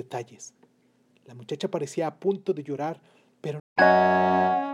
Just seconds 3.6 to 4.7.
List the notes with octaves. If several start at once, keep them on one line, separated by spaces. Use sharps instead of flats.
F#2 C#4 D#5 F#5 G#6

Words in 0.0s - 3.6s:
detalles. La muchacha parecía a punto de llorar, pero